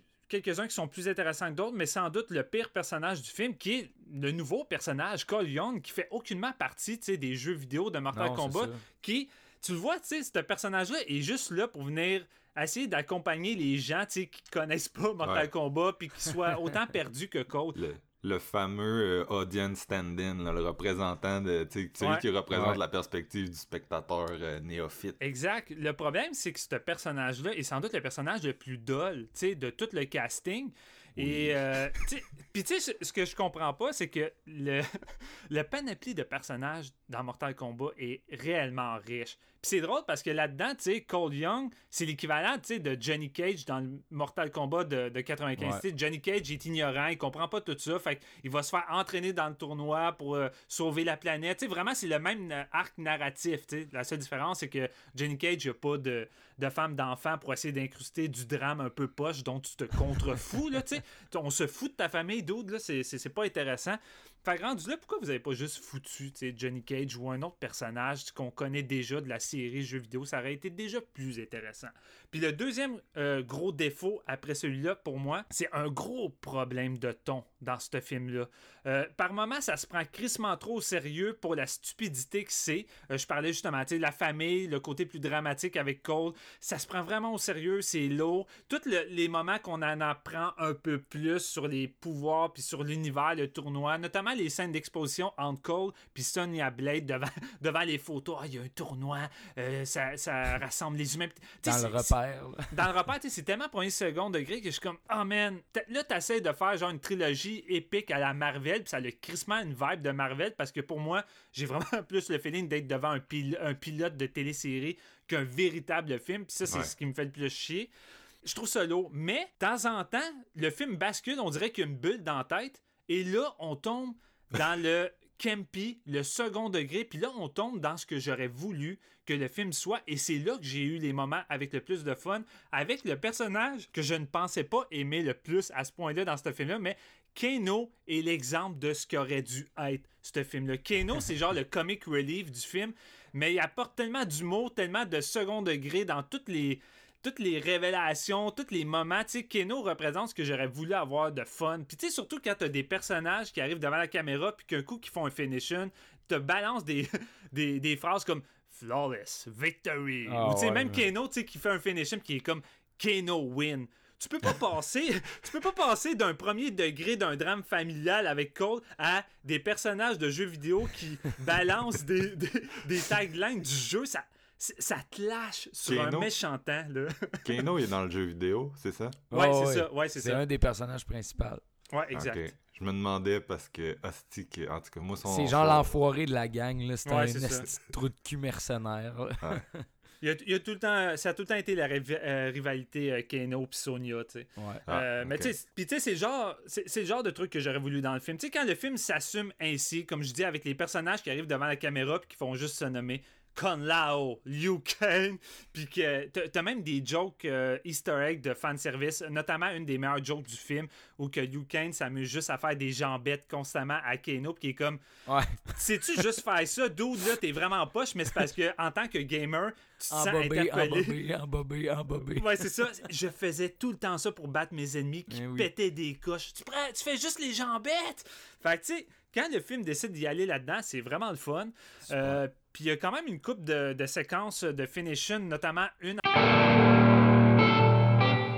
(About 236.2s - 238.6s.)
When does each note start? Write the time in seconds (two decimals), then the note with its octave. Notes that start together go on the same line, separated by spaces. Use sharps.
236.25 G4
236.36 A#2 G3 A#3 A4
237.59 A4
238.21 G4